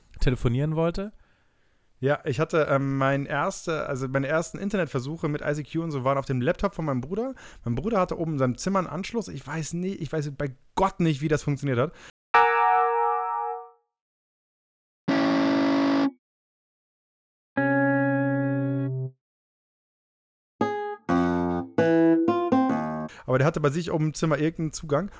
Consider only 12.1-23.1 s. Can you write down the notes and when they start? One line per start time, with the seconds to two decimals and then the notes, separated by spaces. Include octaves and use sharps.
12.34 A#4 F#5 G#5 A#5 D6 E6
15.09 C#4 E4
17.57 C3 C#4
20.61 G#4
21.09 F2
21.78 E3
22.28 F4
22.52 C4
22.69 D#2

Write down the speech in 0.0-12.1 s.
telefonieren wollte? Ja, ich hatte ähm, mein erste, also meine ersten Internetversuche mit ICQ und so waren auf dem Laptop von meinem Bruder. Mein Bruder hatte oben in seinem Zimmer einen Anschluss. Ich weiß nicht, ich weiß bei Gott nicht, wie das funktioniert hat.